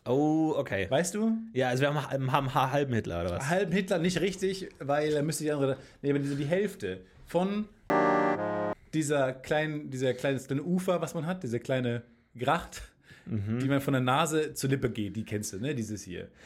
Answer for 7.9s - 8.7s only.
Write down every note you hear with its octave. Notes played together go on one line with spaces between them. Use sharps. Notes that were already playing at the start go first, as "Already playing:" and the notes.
Already playing: D#3 F#3 A#3 D4 G4
G#2 F3 G#3